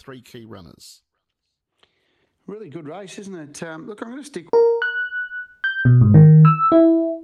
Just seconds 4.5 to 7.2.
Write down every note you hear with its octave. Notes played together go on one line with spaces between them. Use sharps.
A#4
F#6
G6
B2
G#2
D#3
E6
E4